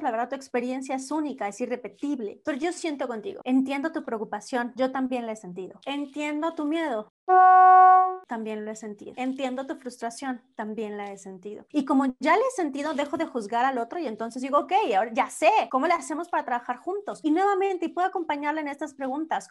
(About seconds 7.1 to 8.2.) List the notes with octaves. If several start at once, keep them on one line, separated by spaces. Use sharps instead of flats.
F#4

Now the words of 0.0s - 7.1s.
La verdad, tu experiencia es única, es irrepetible. Pero yo siento contigo. Entiendo tu preocupación. Yo también la he sentido. Entiendo tu miedo.